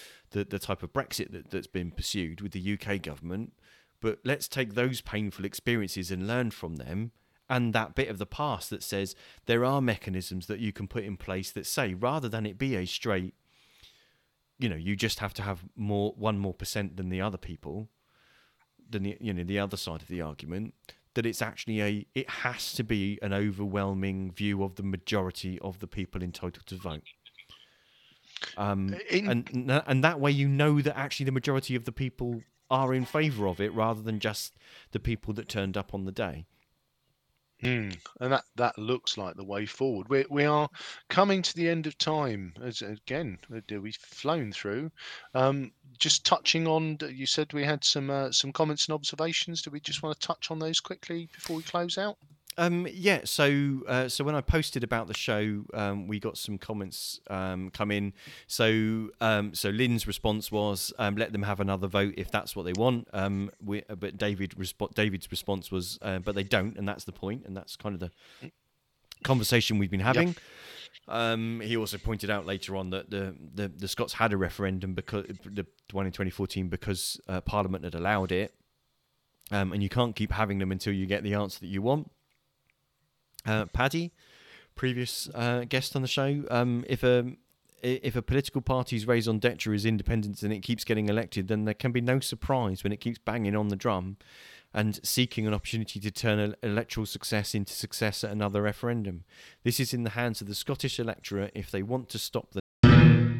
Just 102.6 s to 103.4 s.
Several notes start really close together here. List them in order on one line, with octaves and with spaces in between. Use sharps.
A#2 G3 E3 D#3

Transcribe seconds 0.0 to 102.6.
the, the type of Brexit that, that's been pursued with the UK government. But let's take those painful experiences and learn from them. And that bit of the past that says there are mechanisms that you can put in place that say, rather than it be a straight, you know, you just have to have more one more percent than the other people the you know the other side of the argument that it's actually a it has to be an overwhelming view of the majority of the people entitled to vote. Um, in, and and that way you know that actually the majority of the people are in favour of it rather than just the people that turned up on the day. Mm, and that, that looks like the way forward. We, we are coming to the end of time. As again, uh, we've flown through. Um, just touching on, you said we had some uh, some comments and observations. Do we just want to touch on those quickly before we close out? Um, yeah, so uh, so when I posted about the show, um, we got some comments um, come in. So um, so Lynn's response was, um, "Let them have another vote if that's what they want." Um, we, uh, but David resp- David's response was, uh, "But they don't," and that's the point, and that's kind of the conversation we've been having. Um, he also pointed out later on that the, the, the Scots had a referendum because the one in 2014 because uh, Parliament had allowed it, um, and you can't keep having them until you get the answer that you want. Uh, Paddy, previous uh, guest on the show, um, if a if a political party's raison d'etre is independence and it keeps getting elected, then there can be no surprise when it keeps banging on the drum and seeking an opportunity to turn electoral success into success at another referendum. This is in the hands of the Scottish electorate if they want to stop the